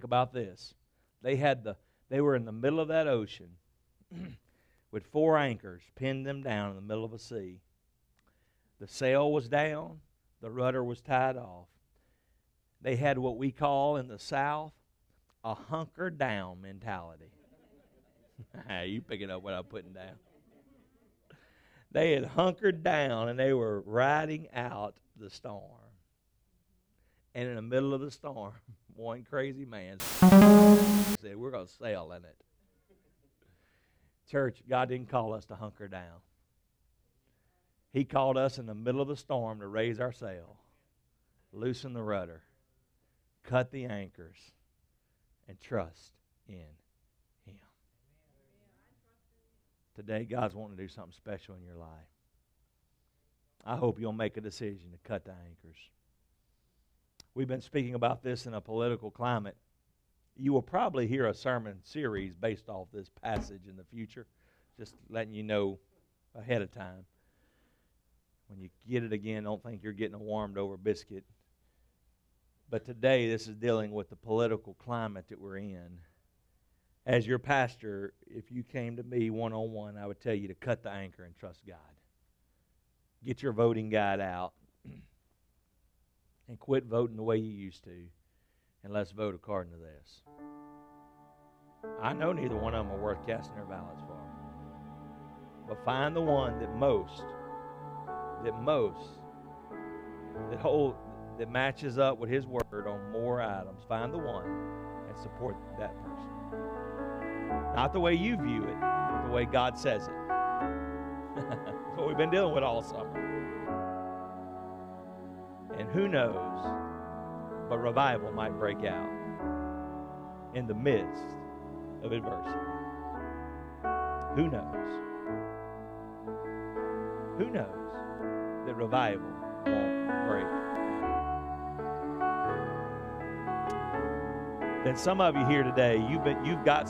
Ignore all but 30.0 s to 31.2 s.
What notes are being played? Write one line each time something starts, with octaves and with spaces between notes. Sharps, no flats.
F#3
G3
G#3